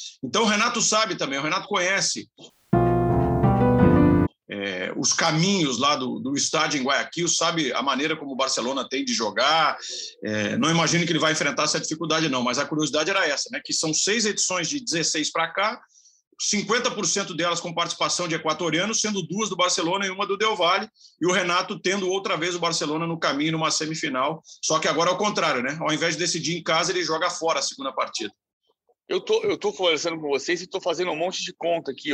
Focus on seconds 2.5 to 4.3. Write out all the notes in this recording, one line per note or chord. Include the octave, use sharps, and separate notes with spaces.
B1 B2 F3 F4
E1 D2 C3
B1 B2 G3 G4
B3 B4
G1 F2 D3 F3 B3 B4
D4 D5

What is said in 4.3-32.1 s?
é, os caminhos lá do, do estádio em Guayaquil, sabe a maneira como o Barcelona tem de jogar. É, não imagino que ele vai enfrentar essa dificuldade, não, mas a curiosidade era essa, né? Que são seis edições de 16 para cá 50% delas com participação de equatorianos, sendo duas do Barcelona e uma do Del Valle, e o Renato tendo outra vez o Barcelona no caminho numa semifinal, só que agora ao contrário, né? Ao invés de decidir em casa, ele joga fora a segunda partida. Eu tô, eu tô conversando com vocês e tô fazendo um monte de conta aqui,